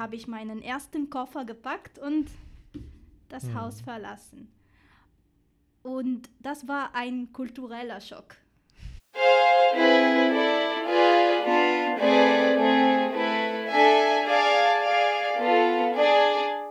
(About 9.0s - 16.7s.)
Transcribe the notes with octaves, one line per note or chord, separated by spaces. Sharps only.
G#4 C5 F5
C4 E4 G#4 B4
E4 A4 D5
F4 G#4 B4 D5
B3 D4 F4
A3 C4 G#4 B4 D5
A3 C4 G#4
A3 E4 B4
D4 A4 E5 G#5
G#4 D5 F5 A5
G#4 D5 F5
B3 F4 A4
D4 G#4 D5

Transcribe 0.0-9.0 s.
habe ich meinen ersten Koffer gepackt und das hm. Haus verlassen. Und das war ein kultureller Schock